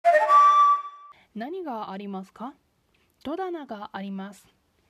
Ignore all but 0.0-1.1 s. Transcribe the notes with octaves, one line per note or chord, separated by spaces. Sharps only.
F5
D#5
A5
D6